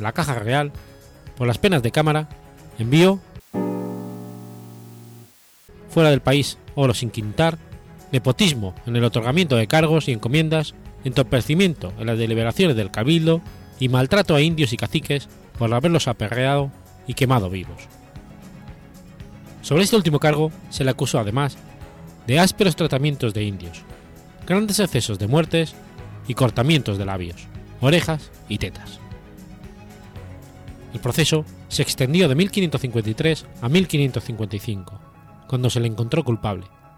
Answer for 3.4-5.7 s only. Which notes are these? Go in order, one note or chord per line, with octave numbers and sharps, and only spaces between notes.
A#2 F#3 B3 D4 G#4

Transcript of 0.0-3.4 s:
la caja real, por las penas de cámara, envío